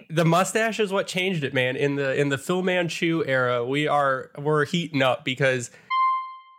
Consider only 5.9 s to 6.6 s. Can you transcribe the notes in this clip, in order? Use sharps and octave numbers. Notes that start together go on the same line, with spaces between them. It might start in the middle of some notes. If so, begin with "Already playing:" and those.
Already playing: C6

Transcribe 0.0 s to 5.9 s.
The mustache is what changed it, man. In the in the Phil Manchu era, we are we're heating up because